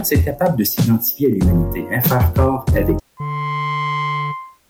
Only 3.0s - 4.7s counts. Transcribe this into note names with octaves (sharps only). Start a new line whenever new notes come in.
D3 C6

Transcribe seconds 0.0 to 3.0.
c'est capable de s'identifier à l'humanité, hein, faire corps avec